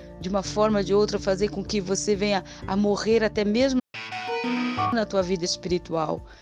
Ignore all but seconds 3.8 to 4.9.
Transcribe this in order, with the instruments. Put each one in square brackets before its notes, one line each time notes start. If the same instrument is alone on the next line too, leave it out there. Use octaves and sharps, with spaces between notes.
[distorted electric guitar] A2
[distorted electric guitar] A2 [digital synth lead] F#5
[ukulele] A#4 [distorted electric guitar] B4
[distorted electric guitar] F3 E4 [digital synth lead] B3 [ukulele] A#4
[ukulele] D#4
[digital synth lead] G#2 [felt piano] F#5 C#6 D6